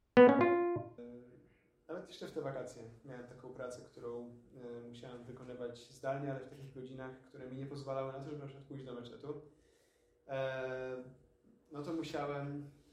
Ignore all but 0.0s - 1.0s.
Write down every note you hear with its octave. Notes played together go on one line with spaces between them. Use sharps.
B3
C#4
F4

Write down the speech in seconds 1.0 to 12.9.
nawet jeszcze w te wakacje, miałem taką pracę, którą e, musiałem wykonywać zdalnie, ale w takich godzinach, które mi nie pozwalały na to, żeby na przykład pójść do meczetu. E, no to musiałem,